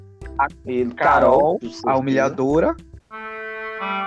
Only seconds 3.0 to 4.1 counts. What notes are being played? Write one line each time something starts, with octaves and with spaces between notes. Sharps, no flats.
A3
G3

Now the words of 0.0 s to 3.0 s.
E Carol, Carol. a humilhadora,